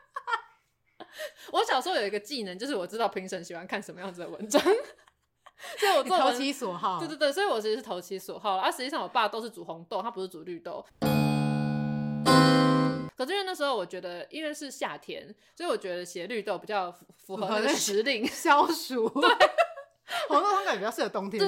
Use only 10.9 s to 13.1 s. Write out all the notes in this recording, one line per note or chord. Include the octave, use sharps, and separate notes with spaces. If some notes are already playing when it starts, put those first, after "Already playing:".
D2 G#5
D#2 C4 G4 B4 C5 C6